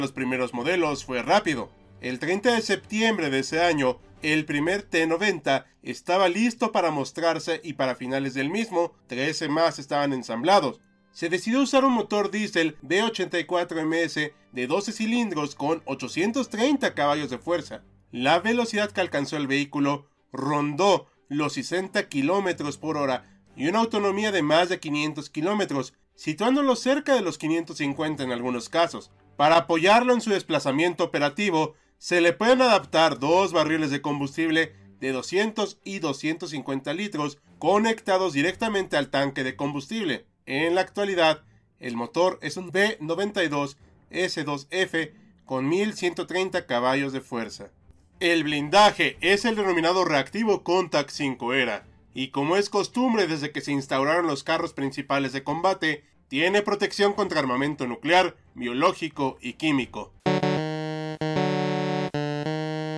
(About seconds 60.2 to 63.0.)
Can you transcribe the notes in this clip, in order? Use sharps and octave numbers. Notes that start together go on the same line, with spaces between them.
D3 F#3
D3 F#3
D#3
D#3
D3 F#3
D3
D#3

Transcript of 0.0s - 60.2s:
los primeros modelos fue rápido. El 30 de septiembre de ese año, el primer T-90 estaba listo para mostrarse y para finales del mismo, 13 más estaban ensamblados. Se decidió usar un motor diésel V84MS de 12 cilindros con 830 caballos de fuerza. La velocidad que alcanzó el vehículo rondó los 60 km por hora y una autonomía de más de 500 km, situándolo cerca de los 550 en algunos casos. Para apoyarlo en su desplazamiento operativo, se le pueden adaptar dos barriles de combustible de 200 y 250 litros conectados directamente al tanque de combustible. En la actualidad, el motor es un B92 S2F con 1130 caballos de fuerza. El blindaje es el denominado reactivo Contact 5 Era, y como es costumbre desde que se instauraron los carros principales de combate, tiene protección contra armamento nuclear, biológico y químico.